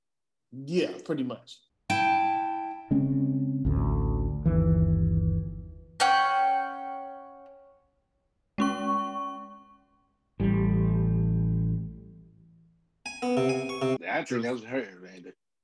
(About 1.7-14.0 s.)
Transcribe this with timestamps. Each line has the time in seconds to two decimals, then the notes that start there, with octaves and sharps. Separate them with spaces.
1.90 E4 G5 A5
2.91 C#3 G#3 C4 C#4
3.65 A1 D2
4.45 G1 D#2 E3
6.00 C#4 F#5 G5 G6
8.58 G#3 C#4 C#6
10.40 A1 G3
13.06 G#5
13.22 B3
13.37 C3
13.49 G#5
13.69 C#6
13.82 C3